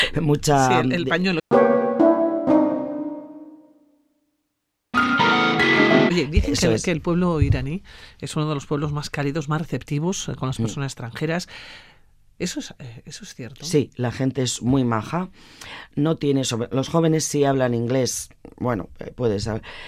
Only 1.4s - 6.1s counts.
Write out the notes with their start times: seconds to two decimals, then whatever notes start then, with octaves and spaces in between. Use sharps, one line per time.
1.51 A#3 B3 G4 B4 C#5
2.00 D4 E4
2.47 C4 D4 D#4
4.94 B3 C#4 D#6 F6
5.19 E3 G3 A3 B3 A#4 A#5 B5
5.32 F#5
5.59 A#3 E4 F#4 G#4 G#6 B6
5.76 G#3 D4 C7
5.91 D3 D#3 B3 C4 F#4 E5